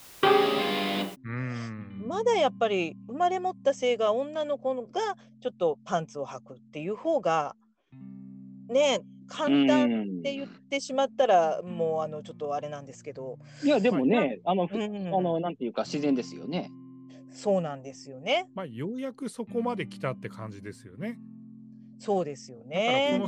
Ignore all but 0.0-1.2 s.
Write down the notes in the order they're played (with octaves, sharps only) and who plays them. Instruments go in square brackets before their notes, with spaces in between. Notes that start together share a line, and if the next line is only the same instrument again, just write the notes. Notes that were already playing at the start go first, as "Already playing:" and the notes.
[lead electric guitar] D2 C#3 [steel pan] G4 G#4
[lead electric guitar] G2 F4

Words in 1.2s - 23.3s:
うん。うんまだやっぱり生まれ持った性が女の子がちょっとパンツを履くっていう方がね簡単って言ってしまったらもうあのちょっとあれなんですけどいや、でもね、あの、うんあの、なんていうか、自然ですよね。そうなんですよねまあ、ようやくそこまで来たって感じですよね。そうですよだからこねの。